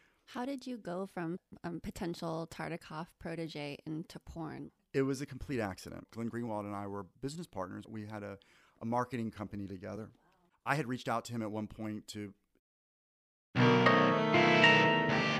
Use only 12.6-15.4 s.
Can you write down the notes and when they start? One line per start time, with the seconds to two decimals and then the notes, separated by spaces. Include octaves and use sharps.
13.56 B1 B2 D3 A#4
13.86 D#3 A3 C5 C#5 D#5
14.34 B1 E4 F4
14.64 E2 A#5
15.09 D2 G4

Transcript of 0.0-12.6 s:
How did you go from um, potential Tartikoff protege into porn? It was a complete accident. Glenn Greenwald and I were business partners. We had a, a marketing company together. I had reached out to him at one point to